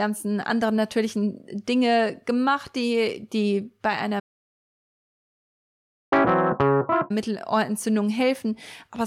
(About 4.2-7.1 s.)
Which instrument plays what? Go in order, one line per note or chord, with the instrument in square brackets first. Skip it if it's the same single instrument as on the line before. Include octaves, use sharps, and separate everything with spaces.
[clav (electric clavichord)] C#4 E4 G4
E3 F#3 C4
C#3
E4 F4